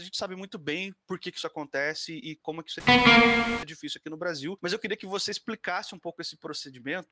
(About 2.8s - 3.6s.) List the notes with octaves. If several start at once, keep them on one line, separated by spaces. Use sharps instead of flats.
B3
A#3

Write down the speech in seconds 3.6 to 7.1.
é difícil aqui no Brasil, mas eu queria que você explicasse um pouco esse procedimento